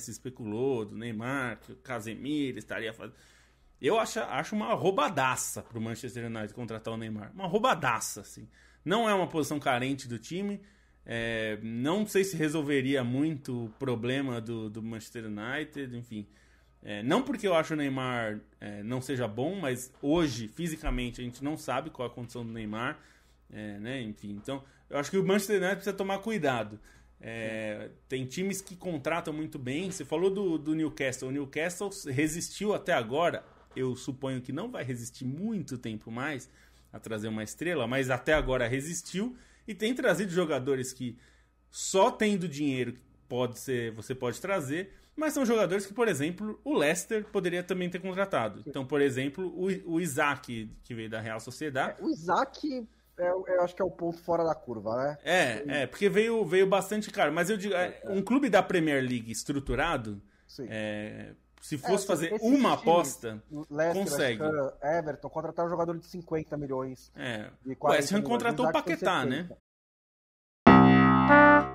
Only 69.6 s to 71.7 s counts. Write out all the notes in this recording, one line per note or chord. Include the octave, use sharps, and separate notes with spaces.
C2
D4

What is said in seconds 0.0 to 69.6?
Se especulou do Neymar, que o Casemiro estaria fazendo. Eu acho, acho uma roubadaça pro Manchester United contratar o Neymar. Uma roubadaça, assim. Não é uma posição carente do time. É, não sei se resolveria muito o problema do, do Manchester United, enfim. É, não porque eu acho o Neymar é, não seja bom, mas hoje, fisicamente, a gente não sabe qual é a condição do Neymar. É, né? Enfim, então eu acho que o Manchester United precisa tomar cuidado. É, tem times que contratam muito bem. Você falou do, do Newcastle. O Newcastle resistiu até agora. Eu suponho que não vai resistir muito tempo mais a trazer uma estrela, mas até agora resistiu e tem trazido jogadores que só tendo dinheiro pode ser, você pode trazer, mas são jogadores que, por exemplo, o Leicester poderia também ter contratado. Então, por exemplo, o, o Isaac, que veio da Real Sociedade. É, o Isaac, é, eu acho que é o ponto fora da curva, né? É, é porque veio, veio bastante caro. Mas eu digo, é, um clube da Premier League estruturado, é, se fosse é, fazer uma aposta, Leicester, consegue. Everton contratar um jogador de 50 milhões. É. O West Ham contratou o Paquetá, né?